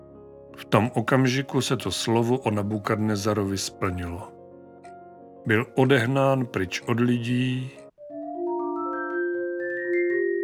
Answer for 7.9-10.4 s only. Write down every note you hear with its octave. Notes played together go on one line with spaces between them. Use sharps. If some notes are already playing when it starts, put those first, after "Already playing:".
D5
D4 E5
F5
F4
A#5
D4 D6
E6
C5
G6
F4 G6
C5
C5 A6
A6
A#6
F4
C7
G4 A#6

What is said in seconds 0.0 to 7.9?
V tom okamžiku se to slovo o Nabukadnezarovi splnilo. Byl odehnán pryč od lidí,